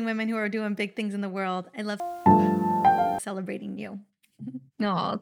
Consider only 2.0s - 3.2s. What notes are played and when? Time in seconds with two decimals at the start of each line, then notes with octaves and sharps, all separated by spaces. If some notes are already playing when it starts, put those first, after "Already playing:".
Already playing: F4
2.26 G2 F3 A3 A5
2.85 G5
2.98 F5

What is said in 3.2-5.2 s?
celebrating you. No,